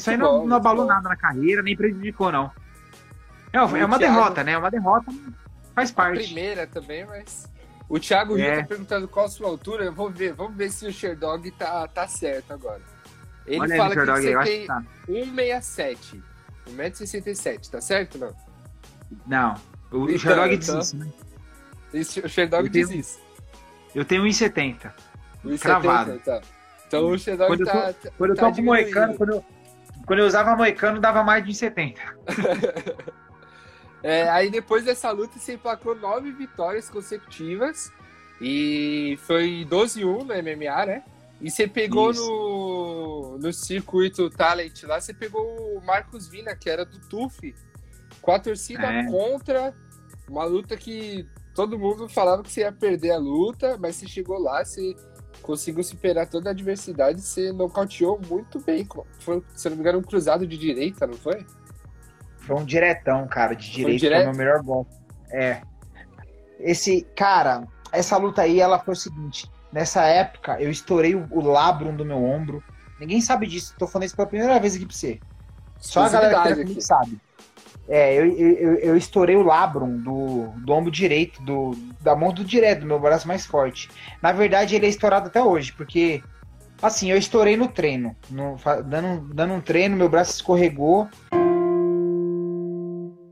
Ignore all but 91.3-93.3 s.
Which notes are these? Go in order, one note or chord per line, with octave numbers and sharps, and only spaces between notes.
F3 E4 F4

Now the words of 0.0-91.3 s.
isso aí não, bom, não abalou bom. nada na carreira, nem prejudicou, não. É, é uma Thiago... derrota, né? É uma derrota faz parte. A primeira também, mas. O Thiago é. Rio tá perguntando qual a sua altura. Eu vou ver, vamos ver se o Sherdog tá, tá certo agora. Ele Olha fala aí, que você tem tá. 1,67. 1,67m, tá certo não? Não. O então, Sherdog diz então, isso, né? Isso, o Sherdog diz tenho, isso. Eu tenho 1,70. 1,70, Cravado. Tá. Então o Sherdog quando tá. Eu tô, quando eu tô tá moicano, quando eu, quando eu usava moicano, dava mais de 1,70. É, aí depois dessa luta você emplacou nove vitórias consecutivas e foi 12-1 no MMA, né? E você pegou no, no circuito Talent lá, você pegou o Marcos Vina, que era do TUF, com a torcida é. contra, uma luta que todo mundo falava que você ia perder a luta, mas você chegou lá, você conseguiu superar toda a adversidade, você nocauteou muito bem. Foi, se não me engano, um cruzado de direita, não foi? Foi um diretão, cara, de direito, foi, foi o meu melhor golpe. É. Esse, cara, essa luta aí, ela foi o seguinte. Nessa época, eu estourei o, o labrum do meu ombro. Ninguém sabe disso, tô falando isso pela primeira vez aqui pra você. Só a galera que comigo sabe. É, eu, eu, eu, estourei o labrum do, do ombro direito, do, da mão do direito, do meu braço mais forte. Na verdade, ele é estourado até hoje, porque, assim, eu estourei no treino. No, dando, dando um treino, meu braço escorregou